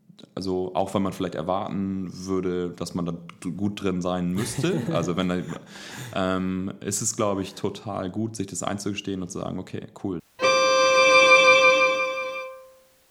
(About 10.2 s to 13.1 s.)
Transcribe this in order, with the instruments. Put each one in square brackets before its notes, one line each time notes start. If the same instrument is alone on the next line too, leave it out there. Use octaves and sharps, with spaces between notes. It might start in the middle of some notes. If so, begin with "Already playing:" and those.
[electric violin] C5 D6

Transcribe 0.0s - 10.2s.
also auch wenn man vielleicht erwarten würde, dass man da gut drin sein müsste. Also wenn da, ähm, ist es, glaube ich, total gut, sich das einzugestehen und zu sagen, okay, cool,